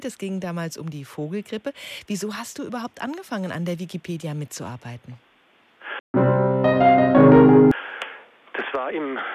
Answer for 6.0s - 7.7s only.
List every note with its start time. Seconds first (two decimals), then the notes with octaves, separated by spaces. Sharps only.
6.14 C3 G3 C4
6.64 D#5
6.80 F5
6.98 D#5
7.15 C3 D#3 G#3 C#5
7.32 A#4
7.49 G#4